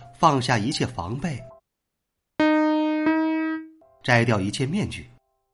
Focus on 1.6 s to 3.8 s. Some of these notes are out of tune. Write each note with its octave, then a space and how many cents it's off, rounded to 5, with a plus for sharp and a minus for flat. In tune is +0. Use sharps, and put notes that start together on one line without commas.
D#4 -20
D#4 +35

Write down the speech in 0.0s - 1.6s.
放下一切防备，